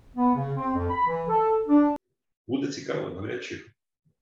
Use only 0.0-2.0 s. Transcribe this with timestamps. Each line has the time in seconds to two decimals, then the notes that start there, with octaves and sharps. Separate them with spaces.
0.17 B3
0.35 C#3
0.57 C4
0.74 F2
0.89 B5
1.07 E3
1.28 A4
1.68 D4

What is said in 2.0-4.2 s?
буде цікаво, навряд чи